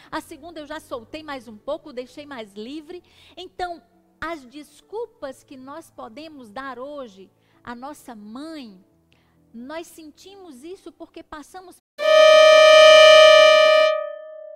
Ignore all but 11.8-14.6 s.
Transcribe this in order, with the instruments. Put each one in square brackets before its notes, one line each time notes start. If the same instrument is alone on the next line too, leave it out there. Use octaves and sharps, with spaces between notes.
[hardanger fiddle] D5 D#5